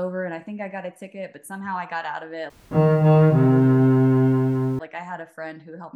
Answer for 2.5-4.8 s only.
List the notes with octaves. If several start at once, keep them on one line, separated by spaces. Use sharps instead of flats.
D#3
D#3
C3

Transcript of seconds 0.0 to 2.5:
over and I think I got a ticket, but somehow I got out of it.